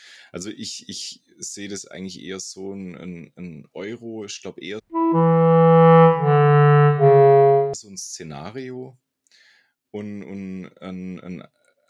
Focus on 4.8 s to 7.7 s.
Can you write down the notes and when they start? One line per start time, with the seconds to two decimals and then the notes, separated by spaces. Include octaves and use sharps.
4.92 E4
5.13 E3
6.16 D3
6.97 C#3